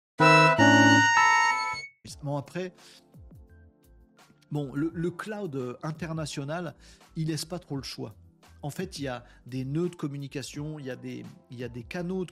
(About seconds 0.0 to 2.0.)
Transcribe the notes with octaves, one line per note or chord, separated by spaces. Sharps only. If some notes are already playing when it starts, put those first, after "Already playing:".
D#3 C4 B4 E5 E6
A2 C#4 D4 A#5 F#6
A5 B5 E6 C#7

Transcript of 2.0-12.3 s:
Bon, après, bon, le, le cloud international, il laisse pas trop le choix en fait, il y a des nœuds de communication, il y a des, canaux de